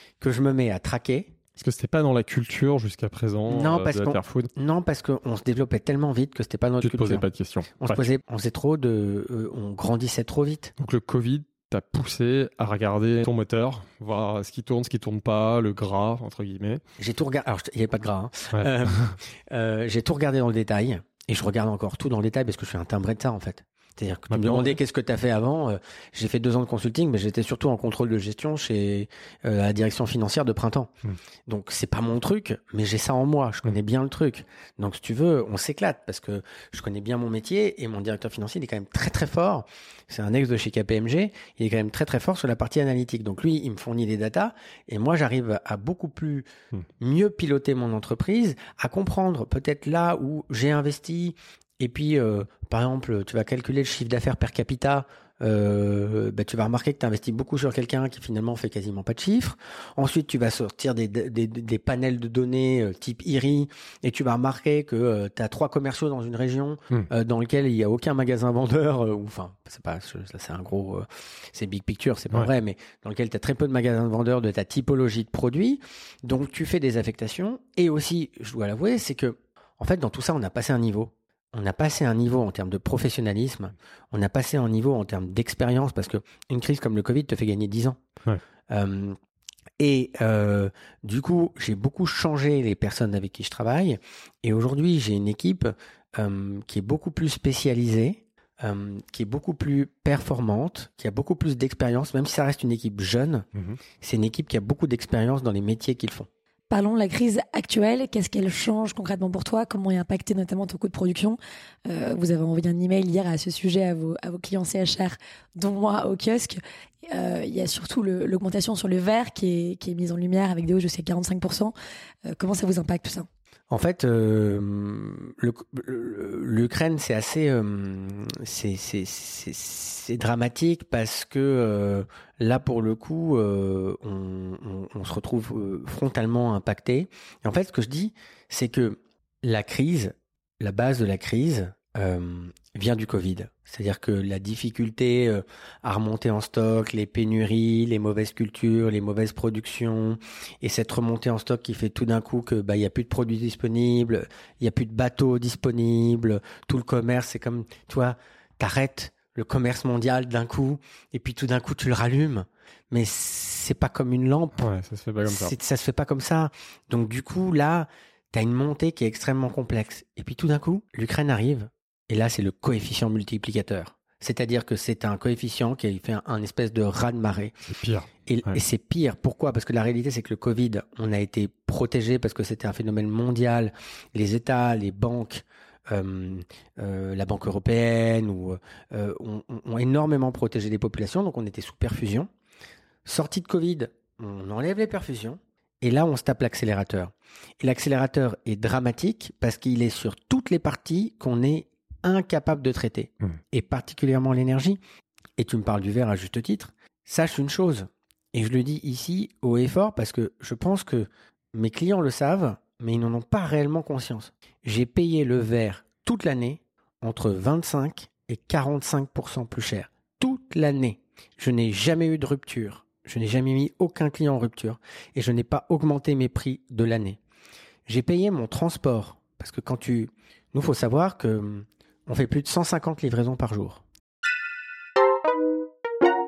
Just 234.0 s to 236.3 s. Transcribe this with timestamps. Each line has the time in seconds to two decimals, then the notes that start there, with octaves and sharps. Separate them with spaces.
234.23 F6 F#6 A6 B6 D#7 E7
234.96 G4 C5 A5 A#5 C6 E6
235.24 D#4 B4
235.85 A#4
236.01 C#4 F4 A#4 F#5 A#5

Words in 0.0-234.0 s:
que je me mets à traquer Parce que c'était pas dans la culture jusqu'à présent Non, euh, parce de. Non, parce qu'on se développait tellement vite que c'était pas notre Tu te culture. posais pas de questions. On se posait, on faisait trop de, euh, on grandissait trop vite. Donc le Covid t'a poussé à regarder ton moteur, voir ce qui tourne, ce qui tourne pas, le gras entre guillemets. J'ai tout regardé. Alors, il y avait pas de gras. hein. Ouais. Euh, euh, j'ai tout regardé dans le détail et je regarde encore tout dans le détail parce que je suis un timbré de ça en fait. C'est-à-dire que tu me demandais qu'est-ce que tu as fait avant. euh, j'ai fait deux ans de consulting, mais j'étais surtout en contrôle de gestion chez euh, la direction financière de printemps. Hmm. Donc c'est pas mon truc, mais j'ai ça en moi. Je connais bien le truc. Donc si tu veux, on s'éclate parce que je connais bien mon métier et mon directeur financier il est quand même très très fort. C'est un ex de chez KPMG. Il est quand même très très fort sur la partie analytique. Donc lui, il me fournit des datas et moi j'arrive à beaucoup plus Hmm. mieux piloter mon entreprise, à comprendre peut-être là où j'ai investi et puis, euh, par exemple, tu vas calculer le chiffre d'affaires per capita euh, bah, tu vas remarquer que tu investis beaucoup sur quelqu'un qui finalement fait quasiment pas de chiffres. Ensuite, tu vas sortir des, des, des panels de données euh, type IRI et tu vas remarquer que tu as trois commerciaux dans une région Hmm. dans lequel il y a aucun magasin vendeur ou enfin c'est pas ça c'est un gros c'est big picture c'est pas Ouais. vrai mais dans lequel tu as très peu de magasins de vendeurs de ta typologie de produits donc tu fais des affectations et aussi je dois l'avouer c'est que en fait dans tout ça on a passé un niveau on a passé un niveau en termes de professionnalisme, on a passé un niveau en termes d'expérience parce que une crise comme le Covid te fait gagner 10 ans. Ouais. Euh, et euh, du coup, j'ai beaucoup changé les personnes avec qui je travaille. Et aujourd'hui, j'ai une équipe euh, qui est beaucoup plus spécialisée, euh, qui est beaucoup plus performante, qui a beaucoup plus d'expérience. Même si ça reste une équipe jeune, Mhm. c'est une équipe qui a beaucoup d'expérience dans les métiers qu'ils font. Parlons de la crise actuelle. Qu'est-ce qu'elle change concrètement pour toi? Comment est impacté notamment ton coût de production? Euh, Vous avez envoyé un email hier à ce sujet à vos, à vos clients CHR, dont moi au kiosque. Euh, il y a surtout l'augmentation sur le verre qui est, qui est mise en lumière avec des hausses jusqu'à 45%. Euh, comment ça vous impacte tout ça? En fait, euh, l'Ukraine, c'est assez, euh, c'est dramatique parce que euh, là, pour le coup, euh, on, on, se retrouve frontalement impacté. Et en fait, ce que je dis, c'est que la crise, la base de la crise, euh, vient du Covid. C'est-à-dire que la difficulté euh, à remonter en stock, les pénuries, les mauvaises cultures, les mauvaises productions, et cette remontée en stock qui fait tout d'un coup que bah il y a plus de produits disponibles, il y a plus de bateaux disponibles, tout le commerce c'est comme tu vois, t'arrêtes le commerce mondial d'un coup et puis tout d'un coup tu le rallumes, mais c'est pas comme une lampe, Ouais, ça se fait pas comme ça. ça se fait pas comme ça. Donc du coup là, t'as une montée qui est extrêmement complexe et puis tout d'un coup l'Ukraine arrive et là c'est le coefficient multiplicateur. C'est-à-dire que c'est un coefficient qui fait un, un espèce de raz-de-marée. C'est pire. Et, Ouais. et c'est pire. Pourquoi? Parce que la réalité, c'est que le Covid, on a été protégé parce que c'était un phénomène mondial. Les États, les banques, euh, euh, la Banque européenne, ou euh, ont, ont énormément protégé les populations. Donc, on était sous perfusion. Sortie de Covid, on enlève les perfusions. Et là, on se tape l'accélérateur. Et l'accélérateur est dramatique parce qu'il est sur toutes les parties qu'on est incapable de traiter. Mhm. Et particulièrement l'énergie. Et tu me parles du verre à juste titre. Sache une chose, et je le dis ici haut et fort parce que je pense que mes clients le savent, mais ils n'en ont pas réellement conscience. J'ai payé le verre toute l'année entre 25 et 45% plus cher. Toute l'année. Je n'ai jamais eu de rupture. Je n'ai jamais mis aucun client en rupture. Et je n'ai pas augmenté mes prix de l'année. J'ai payé mon transport. Parce que quand tu... Nous, faut savoir que hum, on fait plus de 150 livraisons par jour